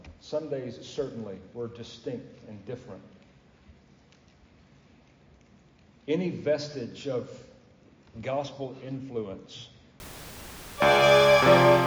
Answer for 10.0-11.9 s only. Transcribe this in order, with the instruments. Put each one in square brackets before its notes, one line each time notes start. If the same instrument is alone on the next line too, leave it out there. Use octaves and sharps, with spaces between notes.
[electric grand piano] C#2 [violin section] G#4 D5 G#6
[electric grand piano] C3 F3